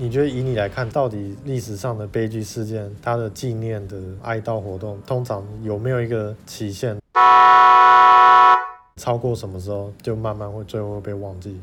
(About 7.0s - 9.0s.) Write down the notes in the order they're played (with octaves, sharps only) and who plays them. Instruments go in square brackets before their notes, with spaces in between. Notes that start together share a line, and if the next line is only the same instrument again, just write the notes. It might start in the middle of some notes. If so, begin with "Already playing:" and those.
[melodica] F#4 A4 B4